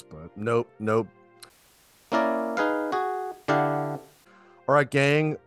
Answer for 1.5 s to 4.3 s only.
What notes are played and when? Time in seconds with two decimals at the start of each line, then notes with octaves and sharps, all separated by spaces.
2.12 A#3 C#4 E4 A#4 D5
2.57 D#4 G#4 B4 F5
2.92 F#4 G#4
3.48 D3 D4 E4 G4 F5 F#5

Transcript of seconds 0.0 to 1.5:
But Nope, nope.